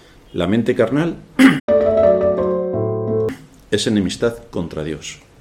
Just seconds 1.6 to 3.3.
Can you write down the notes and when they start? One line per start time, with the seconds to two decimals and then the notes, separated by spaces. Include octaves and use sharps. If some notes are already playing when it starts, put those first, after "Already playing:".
1.68 A3 D5
1.81 D5
1.86 E5
1.97 E5
2.03 F#3 D5
2.21 D5
2.38 F#3 C5
2.73 A2
3.07 A3